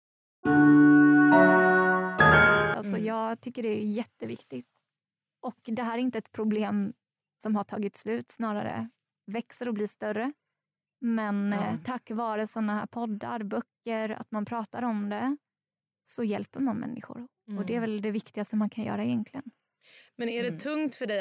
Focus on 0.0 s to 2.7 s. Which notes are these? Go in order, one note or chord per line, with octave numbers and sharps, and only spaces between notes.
D3 F#4
F#3 E5 A#5
D#1 D#5 G#6
G#3 F6 G6 C#7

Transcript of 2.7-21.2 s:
Alltså, Mm. Jag tycker det är jätteviktigt. Och det här är inte ett problem som har tagit slut, snarare växer och blir större. Men Ja. eh, tack vare såna här poddar, böcker, att man pratar om det så hjälper man människor. Mm. Och det är väl det viktigaste man kan göra egentligen. Men är det Mm. tungt för dig?